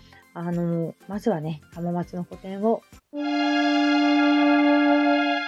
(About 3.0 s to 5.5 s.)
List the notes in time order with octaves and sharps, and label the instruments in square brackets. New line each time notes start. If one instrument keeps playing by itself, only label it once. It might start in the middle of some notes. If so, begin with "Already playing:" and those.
[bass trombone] D4 [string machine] F5 G#5